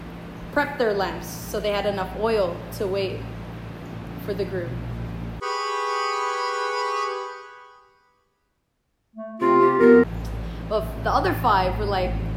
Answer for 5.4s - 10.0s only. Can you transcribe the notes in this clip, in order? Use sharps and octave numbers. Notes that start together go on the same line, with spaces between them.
G4 G#4 B4 B5 C#6
A3
C3 C4 F4
G4
F2 B3 A#4